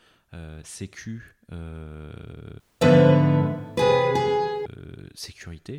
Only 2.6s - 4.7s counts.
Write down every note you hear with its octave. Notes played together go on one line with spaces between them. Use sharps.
G#2 D3 F3 B3 B4 E5
C3 G#4 B4
G#4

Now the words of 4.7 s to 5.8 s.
sécurité.